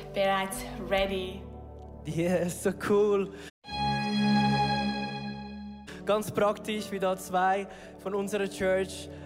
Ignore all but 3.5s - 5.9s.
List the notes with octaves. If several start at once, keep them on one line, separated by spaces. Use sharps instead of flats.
C#2 G#5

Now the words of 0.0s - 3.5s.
bereits ready. Yes, so cool.